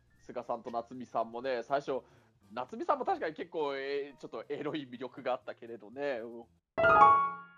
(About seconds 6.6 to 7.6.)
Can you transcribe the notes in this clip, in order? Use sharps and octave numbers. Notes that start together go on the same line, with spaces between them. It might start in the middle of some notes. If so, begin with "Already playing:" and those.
E5
F6
D#6
G#5
C#6